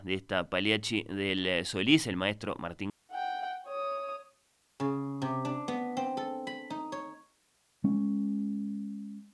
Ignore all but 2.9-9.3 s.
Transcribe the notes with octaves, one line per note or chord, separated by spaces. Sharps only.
F#5 G5
C#5 D#6
C#3
C3
D4
B3
C4
A4
B5
D#4
C#5
G#3 C#4